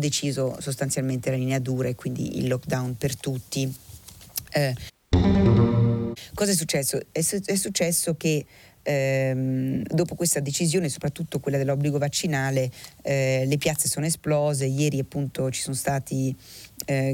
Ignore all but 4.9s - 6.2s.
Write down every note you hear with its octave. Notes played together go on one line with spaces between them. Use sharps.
F2
G3
G3
A#2
A#2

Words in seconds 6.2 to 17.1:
cosa è successo? È, su- è successo che ehm, dopo questa decisione, soprattutto quella dell'obbligo vaccinale, eh, le piazze sono esplose, ieri appunto ci sono stati eh,